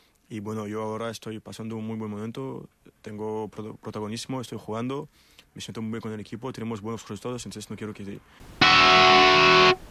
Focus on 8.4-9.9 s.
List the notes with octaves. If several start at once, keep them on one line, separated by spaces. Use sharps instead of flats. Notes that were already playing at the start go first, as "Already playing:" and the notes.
F#4 E5